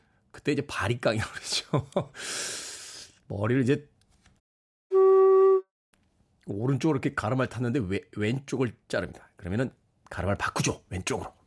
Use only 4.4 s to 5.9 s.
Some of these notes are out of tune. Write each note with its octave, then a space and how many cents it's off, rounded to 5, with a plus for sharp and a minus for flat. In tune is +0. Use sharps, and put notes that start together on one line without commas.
G4 -40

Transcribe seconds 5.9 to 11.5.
오른쪽으로 이렇게 가르마를 탔는데 왜, 왼쪽을 자릅니다. 그러면은 가르마를 바꾸죠. 왼쪽으로.